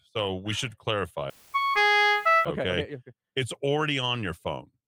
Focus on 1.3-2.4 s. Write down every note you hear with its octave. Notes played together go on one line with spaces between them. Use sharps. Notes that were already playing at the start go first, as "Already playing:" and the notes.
C#6
G#4
E5